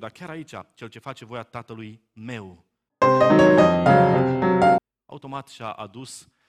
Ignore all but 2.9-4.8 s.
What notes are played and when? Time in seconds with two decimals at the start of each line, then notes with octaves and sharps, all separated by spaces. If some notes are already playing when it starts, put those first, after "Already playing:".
3.02 C3 C5
3.21 D#5
3.30 D#3 F#3
3.39 C#5
3.58 F2 D#5
3.86 C#3 F#3 F5
4.14 C3
4.42 F#3
4.62 F5